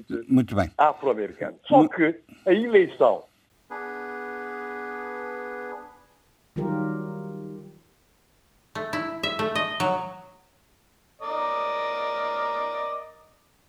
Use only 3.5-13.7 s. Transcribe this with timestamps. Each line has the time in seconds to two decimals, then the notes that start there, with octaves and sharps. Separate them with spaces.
3.70 B3 D4 G#4 B4
6.56 D#3 F#3 G3 F4 G4 A#4
8.75 A3
8.93 E4
9.23 E5
9.39 A3
9.55 D#5
9.80 F#3
11.22 A#4 D5 D#5